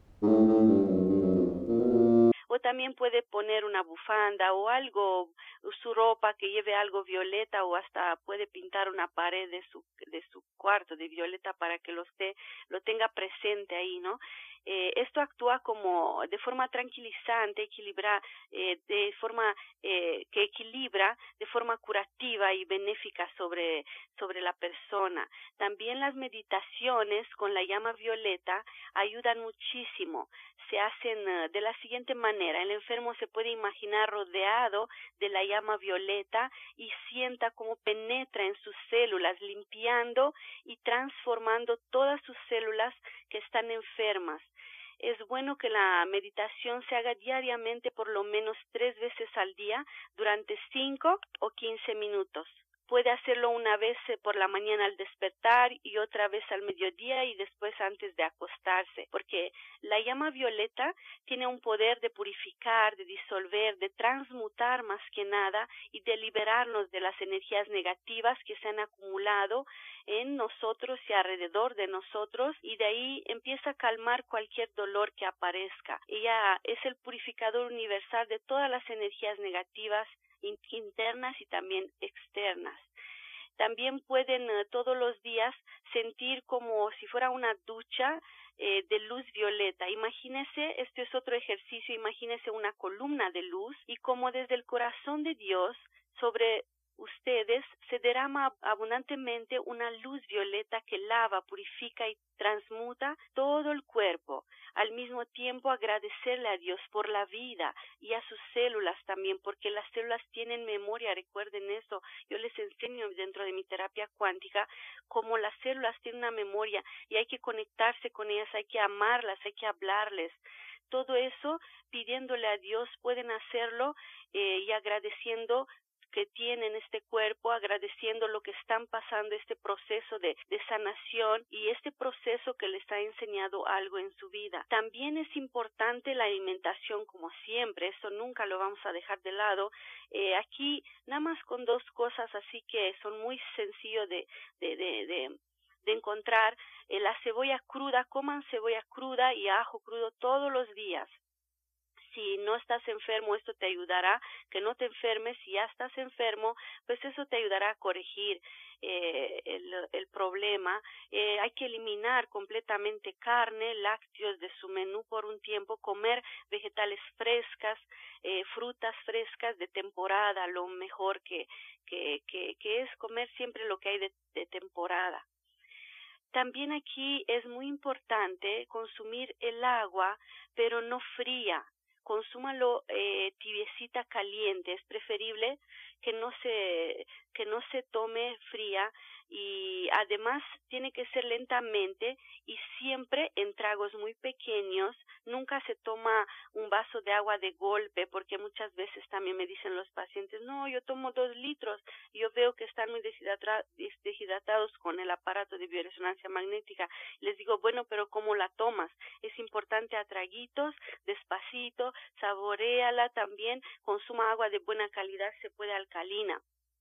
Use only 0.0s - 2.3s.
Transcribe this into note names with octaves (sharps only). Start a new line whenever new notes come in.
G#2
A2
A2
G2
F#2
G2
F#2
F2
A#2
B2
A#2